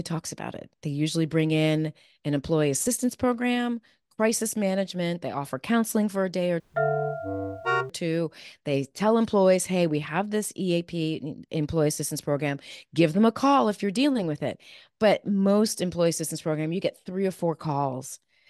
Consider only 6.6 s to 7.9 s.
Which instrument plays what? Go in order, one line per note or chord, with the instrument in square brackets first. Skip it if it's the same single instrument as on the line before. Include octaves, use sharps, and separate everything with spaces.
[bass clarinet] D3 [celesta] E5 F5 F6
[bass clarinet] G2
[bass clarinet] C3 [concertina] F#4 A#4 A#5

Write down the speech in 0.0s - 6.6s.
talks about it. They usually bring in an employee assistance program, crisis management. They offer counseling for a day or